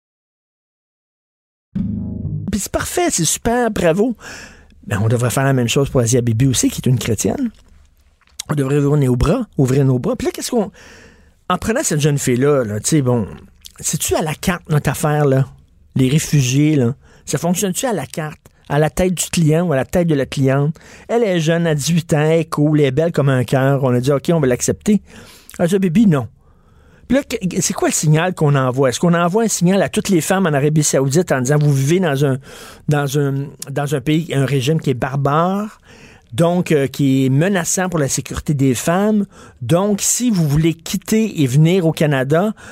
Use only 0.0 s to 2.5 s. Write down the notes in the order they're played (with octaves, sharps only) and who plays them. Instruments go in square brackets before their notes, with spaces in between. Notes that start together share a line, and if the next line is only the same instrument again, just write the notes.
[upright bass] G#1 D#2 [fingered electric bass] F#3
[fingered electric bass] G#2 D3 D#3